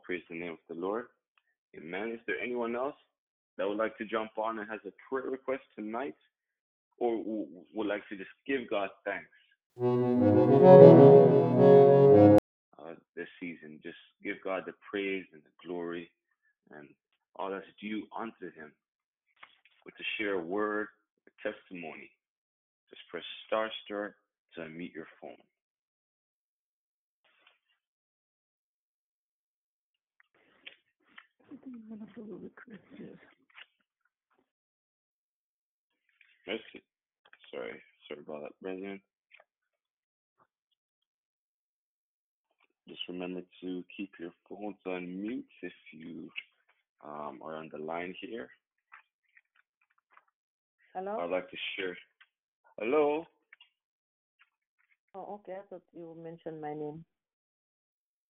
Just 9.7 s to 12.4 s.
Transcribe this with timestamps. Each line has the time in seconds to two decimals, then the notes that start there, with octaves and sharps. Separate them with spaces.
9.79 B2
9.99 B2
10.15 G#2
10.30 B2
10.47 C#3
10.61 C#3 F#3
10.77 B2 E3
10.93 C#3
11.09 B2
11.24 B2
11.55 C#3 F#3
11.86 C#3
12.08 G#2